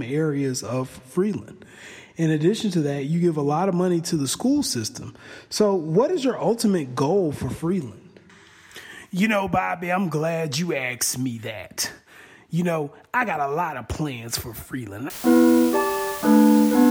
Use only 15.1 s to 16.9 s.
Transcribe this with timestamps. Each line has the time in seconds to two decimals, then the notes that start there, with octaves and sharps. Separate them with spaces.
15.24 B3 E4 B4
15.73 G4 D5 A5
16.23 A3 D4 B4
16.71 B3 D4 B4